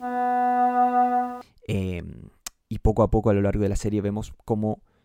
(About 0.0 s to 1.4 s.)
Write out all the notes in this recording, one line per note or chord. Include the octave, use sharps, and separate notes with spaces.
B3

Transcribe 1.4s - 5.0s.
em, y poco a poco a lo largo de la serie vemos cómo